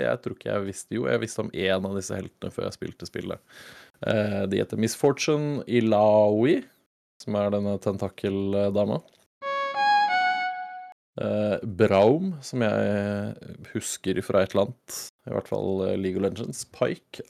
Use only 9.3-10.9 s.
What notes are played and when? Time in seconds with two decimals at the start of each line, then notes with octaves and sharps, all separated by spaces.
9.43 C#5
9.77 G#5
10.11 F#5